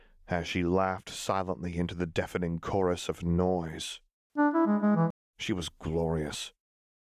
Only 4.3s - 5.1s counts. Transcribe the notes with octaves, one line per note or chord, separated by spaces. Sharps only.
D4
E4
G#3
G#3
E3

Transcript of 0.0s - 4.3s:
as she laughed silently into the deafening chorus of noise.